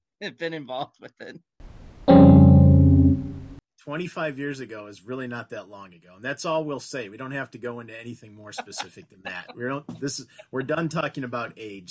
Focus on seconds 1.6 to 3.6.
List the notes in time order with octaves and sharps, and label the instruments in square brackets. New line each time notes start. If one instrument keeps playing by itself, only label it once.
[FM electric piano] F2 C#3 G3 C4 C#4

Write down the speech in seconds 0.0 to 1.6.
been involved with it.